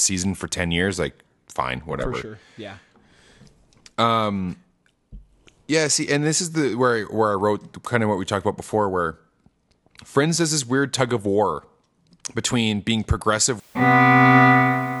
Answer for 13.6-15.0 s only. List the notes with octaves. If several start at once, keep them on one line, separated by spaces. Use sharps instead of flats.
C3 B3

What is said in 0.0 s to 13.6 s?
season for 10 years, like fine, whatever. sure Yeah. Um Yeah, see, and this is the where where I wrote kind of what we talked about before, where Friends does this weird tug of war between being progressive